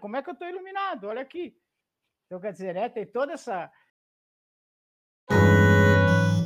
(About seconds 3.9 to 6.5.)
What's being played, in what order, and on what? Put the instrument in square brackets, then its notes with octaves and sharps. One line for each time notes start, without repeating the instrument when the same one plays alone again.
[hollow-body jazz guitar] B1 E2 G2 [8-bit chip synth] G#3 G#4 A#6 [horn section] C#4 B4
[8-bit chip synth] G#2 E3 F#3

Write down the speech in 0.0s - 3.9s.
Como é que eu estou iluminado? Olha aqui. Então, quer dizer, né, tem toda essa